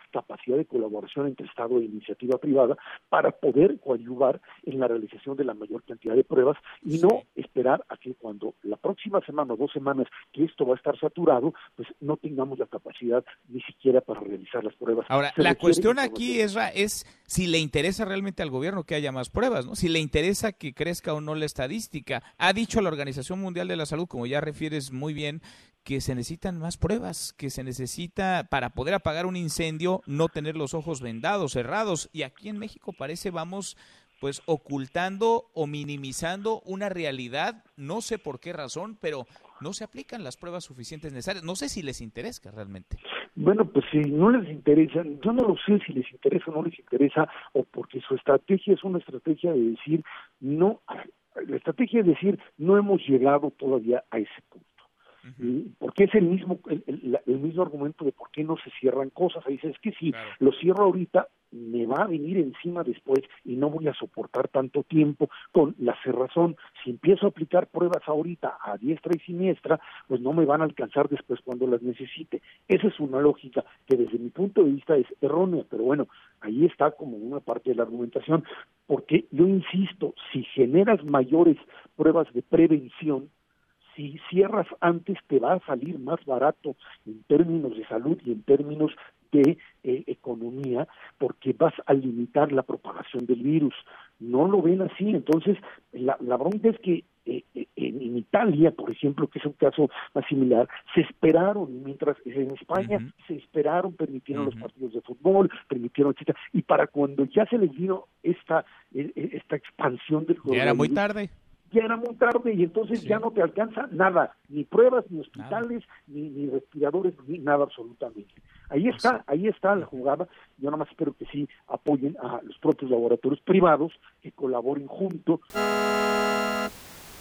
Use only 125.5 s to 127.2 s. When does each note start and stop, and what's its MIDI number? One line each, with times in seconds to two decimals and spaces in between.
125.55 126.66 56
125.55 126.66 59
125.55 126.66 68
125.55 126.66 76
125.55 126.66 89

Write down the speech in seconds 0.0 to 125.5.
capacidad de colaboración entre Estado e iniciativa privada para poder coadyuvar en la realización de la mayor cantidad de pruebas y no esperar a que cuando la próxima semana o dos semanas que esto va a estar saturado, pues no tengamos la capacidad ni siquiera para realizar las pruebas. Ahora, la cuestión aquí es, es si le interesa realmente al gobierno que haya más pruebas, ¿no? Si le interesa que crezca o no la estadística. Ha dicho la Organización Mundial de la Salud, como ya refieres muy bien, que se necesitan más pruebas, que se necesita para poder apagar un incendio no tener los ojos vendados, cerrados. Y aquí en México parece vamos pues ocultando o minimizando una realidad, no sé por qué razón, pero no se aplican las pruebas suficientes necesarias. No sé si les interesa realmente. Bueno, pues si no les interesa, yo no lo sé si les interesa o no les interesa, o porque su estrategia es una estrategia de decir, no, la estrategia es decir, no hemos llegado todavía a ese punto. Porque es el mismo el, el, mismo argumento de por qué no se cierran cosas. Ahí dice, es que si lo cierro ahorita, me va a venir encima después y no voy a soportar tanto tiempo con la cerrazón. Si empiezo a aplicar pruebas ahorita a diestra y siniestra, pues no me van a alcanzar después cuando las necesite. Esa es una lógica que desde mi punto de vista es errónea, pero bueno, ahí está como una parte de la argumentación, porque yo insisto, si generas mayores pruebas de prevención, si cierras antes te va a salir más barato en términos de salud y en términos de eh, economía porque vas a limitar la propagación del virus. No lo ven así. Entonces, la, la bronca es que eh, eh, en, Italia, por ejemplo, que es un caso más similar, se esperaron, mientras en España se esperaron, permitieron los partidos de fútbol, permitieron, etcétera, y para cuando ya se les vino esta, esta expansión del Ya era muy tarde ya era muy tarde y entonces ya no te alcanza nada, ni pruebas, ni hospitales, ni, ni, respiradores, ni nada absolutamente. Ahí está, ahí está la jugada. Yo nada más espero que sí apoyen a los propios laboratorios privados, que colaboren junto